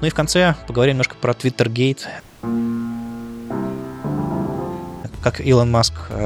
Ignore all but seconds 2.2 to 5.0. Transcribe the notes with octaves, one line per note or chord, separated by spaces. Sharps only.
A#2
C2 C3
D2 D3
F2 F3
C2 C3
C2 C3
F2 F3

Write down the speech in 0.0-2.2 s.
Ну и в конце поговорим немножко про Twittergate,